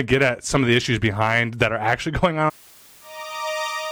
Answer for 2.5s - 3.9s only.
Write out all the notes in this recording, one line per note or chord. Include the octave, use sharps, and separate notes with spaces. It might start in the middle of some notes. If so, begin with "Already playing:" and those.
D#5 A#5 D6